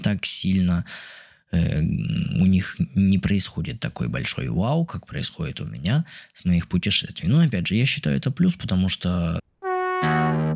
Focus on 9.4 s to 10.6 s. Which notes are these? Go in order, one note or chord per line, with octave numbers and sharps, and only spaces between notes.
F#4
D#2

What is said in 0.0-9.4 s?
так сильно, э, у них не происходит такой большой вау, как происходит у меня с моих путешествий. Но, опять же, я считаю это плюс, потому что